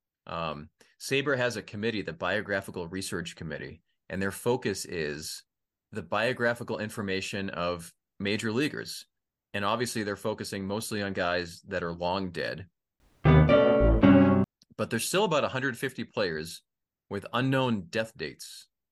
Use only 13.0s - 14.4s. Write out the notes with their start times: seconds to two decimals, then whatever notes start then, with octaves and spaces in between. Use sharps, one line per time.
13.25 D#2 C3 D#3 B3
13.49 B2 A3 C#4 D5
13.80 A1
14.03 G2 C3 F#3 C#4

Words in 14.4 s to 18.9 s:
but there's still about 150 players with unknown death dates.